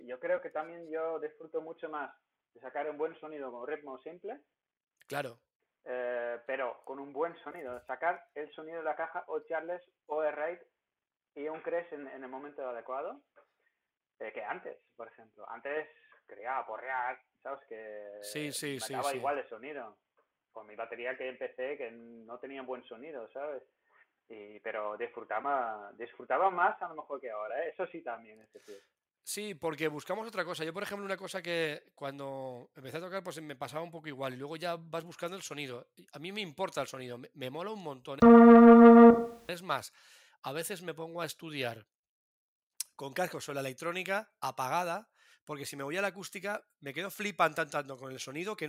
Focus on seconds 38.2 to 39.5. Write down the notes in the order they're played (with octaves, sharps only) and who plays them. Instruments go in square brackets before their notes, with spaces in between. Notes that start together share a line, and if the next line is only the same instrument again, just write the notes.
[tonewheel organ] A#3